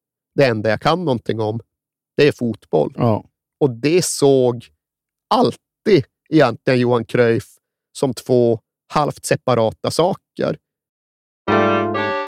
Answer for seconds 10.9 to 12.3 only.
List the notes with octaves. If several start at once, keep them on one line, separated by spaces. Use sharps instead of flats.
G#2 G3 A3 F4
D4 G4 C#5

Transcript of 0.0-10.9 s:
Det enda jag kan någonting om, det är fotboll. Ja. Och det såg alltid egentligen Johan Cruyff som två halvt separata saker.